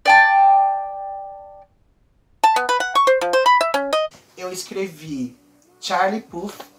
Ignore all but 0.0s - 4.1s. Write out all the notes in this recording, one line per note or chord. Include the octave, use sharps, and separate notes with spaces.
D5 G5 A5
A5
B3
B4
F#5
C#6
C5
F3
C5
B5
E5
C#4
D#5